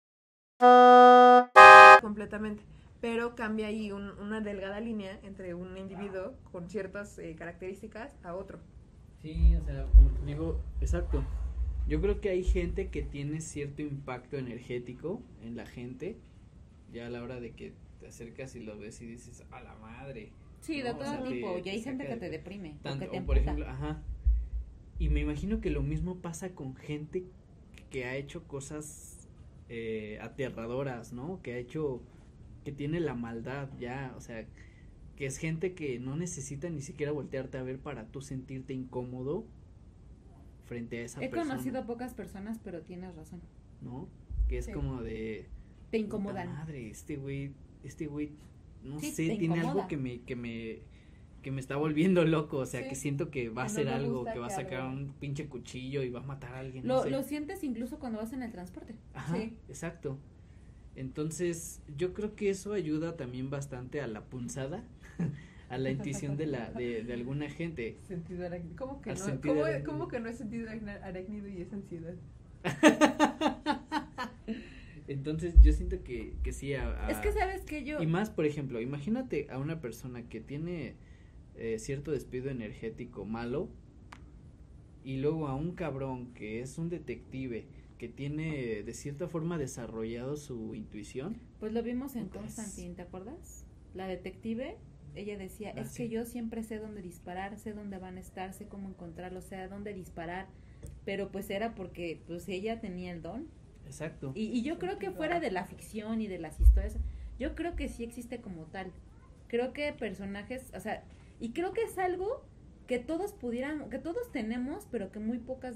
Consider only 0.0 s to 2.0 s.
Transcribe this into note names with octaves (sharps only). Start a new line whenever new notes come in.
B3
G4 C5 D#5 G#5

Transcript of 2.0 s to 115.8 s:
completamente. Pero cambia ahí un- una delgada línea entre un individuo con ciertas eh, características a otro Sí, o sea, como te digo, exacto. Yo creo que hay gente que tiene cierto impacto energético en la gente, ya a la hora de que te acercas y lo ves y dices, a la madre. Sí, No, de o todo sea, te- tipo. Y te hay gente que te de- deprime. o Tanto, que te o por ejemplo, ajá. Y me imagino que lo mismo pasa con gente que ha hecho cosas eh, aterradoras, ¿no? Que ha hecho, que tiene la maldad ya, o sea, que es gente que no necesita ni siquiera voltearte a ver para tú sentirte incómodo frente a esa He persona. conocido a pocas personas, pero tienes razón. ¿no? Que es Sí. como de Te incomodan. madre, este güey, este güey, no Sí, sé, tiene incomoda. algo que me, que me, que me está volviendo loco, o sea, Sí. que siento que va a no hacer algo, que va a sacar algo- un pinche cuchillo y va a matar a alguien. Lo, no sé. lo sientes incluso cuando vas en el transporte. Ajá, exacto. Entonces, yo creo que eso ayuda también bastante a la punzada, a la intuición de la, de, de alguna gente. sentido arácnido cómo que Al no sentido ¿cómo, arácnido. cómo que no es sentido arácnido y es ansiedad Entonces, yo siento que, que sí, a- a- Es que sabes que yo. Y más, por ejemplo, imagínate a una persona que tiene eh, cierto despido energético malo y luego a un cabrón que es un detective que tiene de cierta forma desarrollado su intuición. Pues lo vimos en Constantine, ¿te acuerdas? La detective, ella decía, Ah, es sí. que yo siempre sé dónde disparar, sé dónde van a estar, sé cómo encontrarlos, sé a dónde disparar, pero pues era porque pues ella tenía el don. Exacto. Y, y yo creo que fuera de la ficción y de las historias, yo creo que sí existe como tal. Creo que personajes, o sea, y creo que es algo que todos pudieran, que todos tenemos, pero que muy pocas